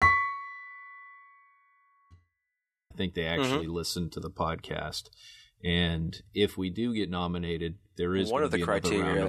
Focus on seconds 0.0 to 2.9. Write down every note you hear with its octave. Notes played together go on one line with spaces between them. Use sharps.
C#6 B6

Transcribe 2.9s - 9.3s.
think they actually listen to the podcast. And if we do get nominated, there is One of the be another round criteria